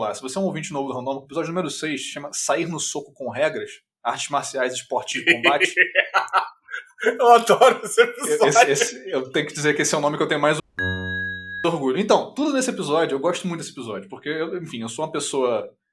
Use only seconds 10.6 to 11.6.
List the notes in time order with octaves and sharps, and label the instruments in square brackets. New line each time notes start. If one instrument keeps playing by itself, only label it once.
[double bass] F#2 [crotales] G#6